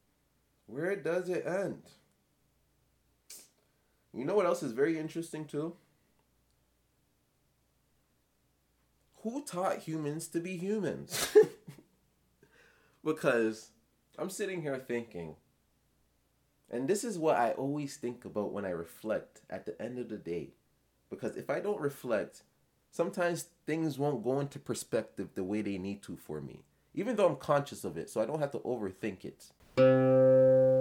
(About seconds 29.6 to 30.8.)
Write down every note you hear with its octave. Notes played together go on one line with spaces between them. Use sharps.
C3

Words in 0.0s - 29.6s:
Where does it end? You know what else is very interesting too? Who taught humans to be humans? because I'm sitting here thinking, and this is what I always think about when I reflect at the end of the day. Because if I don't reflect, sometimes things won't go into perspective the way they need to for me. Even though I'm conscious of it, so I don't have to overthink it.